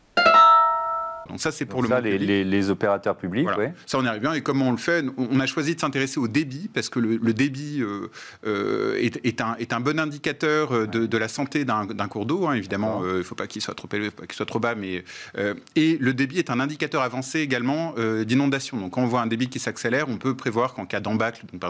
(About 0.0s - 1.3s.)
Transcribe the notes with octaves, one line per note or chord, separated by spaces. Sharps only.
F5
E5
A#5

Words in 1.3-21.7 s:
Donc ça, c'est pour le les, opérateurs publics. Ça, on y arrive bien. Et comment on le fait? On a choisi de s'intéresser au débit, parce que le, débit euh, euh, est, un, est un bon indicateur euh, de, la santé d'un cours d'eau. Hein. Évidemment, il ne faut pas qu'il soit trop élevé, pas qu'il soit trop bas. Mais, et le débit est un indicateur avancé également d'inondation. Donc, quand on voit un débit qui s'accélère, on peut prévoir qu'en cas d'embâcle, par